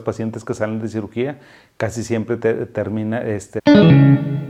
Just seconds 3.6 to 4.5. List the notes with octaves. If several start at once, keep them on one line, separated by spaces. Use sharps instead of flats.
D4
G#3
E3
C#3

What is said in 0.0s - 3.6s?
pacientes que salen de cirugía casi siempre termina, este,